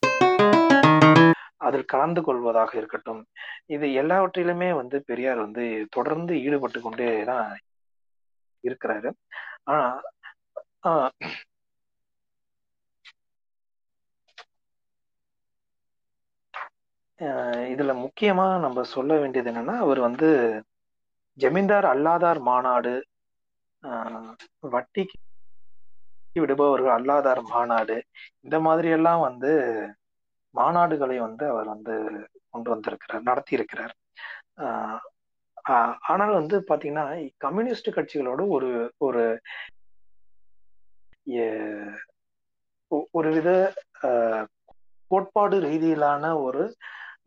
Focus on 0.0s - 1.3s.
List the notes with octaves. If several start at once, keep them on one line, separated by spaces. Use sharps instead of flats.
C5
F#4
G#3
E4
C#4
D#3
D#3
E3